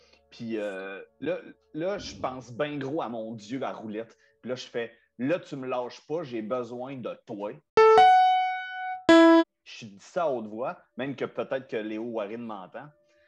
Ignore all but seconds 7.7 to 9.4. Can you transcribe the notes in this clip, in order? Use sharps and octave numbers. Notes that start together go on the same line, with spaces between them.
A4
F#5
E4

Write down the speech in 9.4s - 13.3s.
Je dis ça à haute voix, même que peut-être que Léo Warren m'entend.